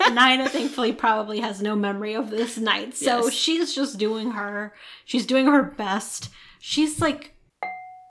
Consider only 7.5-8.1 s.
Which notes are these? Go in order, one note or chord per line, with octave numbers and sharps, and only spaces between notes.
F#5